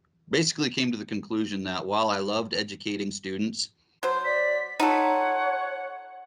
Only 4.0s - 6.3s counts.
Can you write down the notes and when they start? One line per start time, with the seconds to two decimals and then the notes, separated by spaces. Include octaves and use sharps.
4.03 F#3 C5 C6
4.25 D5 B6
4.80 D#4 F4 A4 C#5 F#5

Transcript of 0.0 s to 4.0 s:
basically came to the conclusion that while I loved educating students,